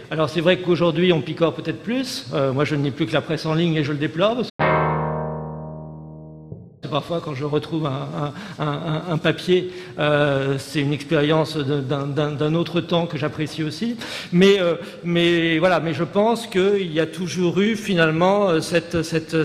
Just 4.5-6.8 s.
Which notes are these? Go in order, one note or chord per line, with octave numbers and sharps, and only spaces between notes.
D#2 D#3 G3 F#4 A4 C5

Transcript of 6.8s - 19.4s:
que parfois quand je retrouve un, un, un, papier, euh, c'est une expérience d'un autre temps que j'apprécie aussi. Mais, euh, mais voilà, mais je pense qu'il y a toujours eu finalement cette, cette,